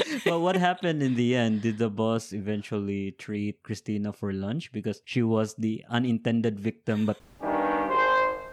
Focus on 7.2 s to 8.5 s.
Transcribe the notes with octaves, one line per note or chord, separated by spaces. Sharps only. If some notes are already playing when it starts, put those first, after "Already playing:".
G2 D#3 B3 C#4 D4 G4
G#1 C5